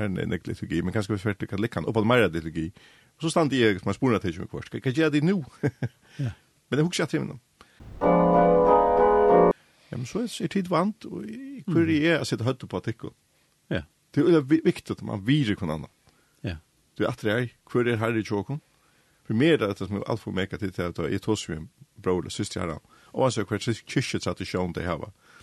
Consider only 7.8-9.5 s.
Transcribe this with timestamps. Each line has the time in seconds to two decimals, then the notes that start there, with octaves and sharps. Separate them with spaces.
8.01 F3 G#3 B3 D4
8.33 B3 F4 B4 D5
8.65 B3 D#4 G#4 D5
8.97 G#3 B3 F4
9.28 F3 A#3 D4 F#4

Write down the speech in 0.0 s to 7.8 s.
har nek liturgi, men kanskje vi svært kan lekka han, opp av mer liturgi, og så stand jeg, man spurna til meg først, kan gjøre det nu? Men det hukkje at jeg minna.